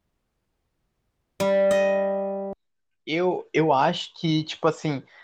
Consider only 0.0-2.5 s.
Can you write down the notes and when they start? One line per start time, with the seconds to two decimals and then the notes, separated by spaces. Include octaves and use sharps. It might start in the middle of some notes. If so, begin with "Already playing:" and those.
1.40 G3
1.71 D#5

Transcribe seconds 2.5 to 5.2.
Eu, eu acho que, tipo assim,